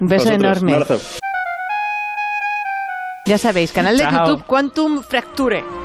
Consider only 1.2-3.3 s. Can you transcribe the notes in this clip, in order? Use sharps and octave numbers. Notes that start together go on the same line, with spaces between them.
G5
F#5
F5
F#5
G#5
G#5
G#5
G5
F#5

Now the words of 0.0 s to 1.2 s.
Un beso Vosotros, enorme. Un abrazo.